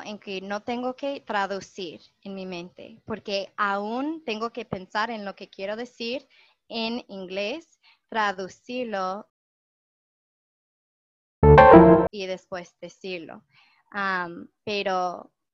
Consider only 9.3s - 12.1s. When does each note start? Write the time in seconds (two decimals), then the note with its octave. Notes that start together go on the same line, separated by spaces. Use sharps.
11.43 D2 A4
11.58 C5 C#5 G5 A5 C6
11.71 F3 E4 A#4